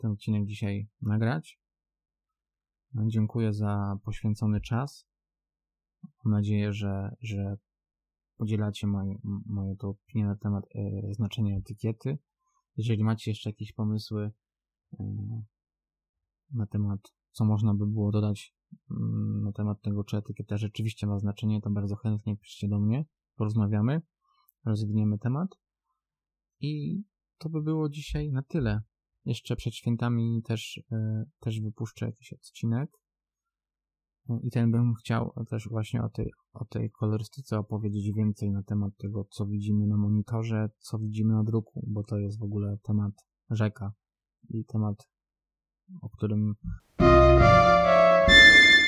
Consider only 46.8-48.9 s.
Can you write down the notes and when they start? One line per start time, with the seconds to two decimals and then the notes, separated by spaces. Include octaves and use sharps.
47.00 C2 C4 F4 D#5
47.40 G#2 F3 D5 F5
47.85 C#5 E5
48.28 C#4 A6 C7